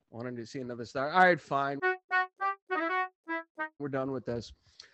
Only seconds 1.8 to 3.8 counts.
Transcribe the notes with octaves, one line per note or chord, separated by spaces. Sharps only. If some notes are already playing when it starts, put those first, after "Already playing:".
F#4
F#4
G4
F#4
D#4
E4
F#4
E4
D#4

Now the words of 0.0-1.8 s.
I wanted to see another starter. All right, fine.